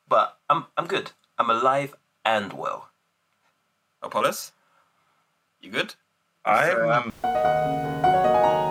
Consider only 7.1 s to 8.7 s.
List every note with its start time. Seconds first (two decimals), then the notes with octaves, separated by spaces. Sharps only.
7.23 A#3 F#5
7.35 D#5
7.43 D#2 F#5
7.64 C#3
7.84 D#2
8.04 F#3 F#5
8.13 C#5
8.24 A#3 D#5
8.34 G#5
8.44 D#3 A#5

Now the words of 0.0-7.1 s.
But I'm I'm good. I'm alive and well. Apollus? You good? I So, am.